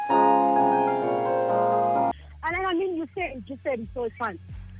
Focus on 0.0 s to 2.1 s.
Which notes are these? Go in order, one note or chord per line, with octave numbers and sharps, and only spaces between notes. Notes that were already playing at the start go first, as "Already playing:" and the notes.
Already playing: G#5
C#3 F3 G#3 A#5
C3 G3 G#5
G5
F5
A#2 G3 C#5
C5
A#2 F3 G#3 A#4
G#4
C#3 G3 A#4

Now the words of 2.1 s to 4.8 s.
then, I mean, you said, you said it, so it's fine.